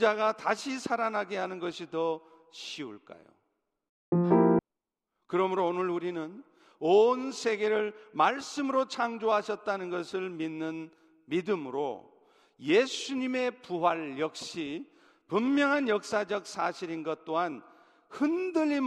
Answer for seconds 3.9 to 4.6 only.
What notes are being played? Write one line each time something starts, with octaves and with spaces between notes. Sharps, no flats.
F3
A#3 E4 G4 A#4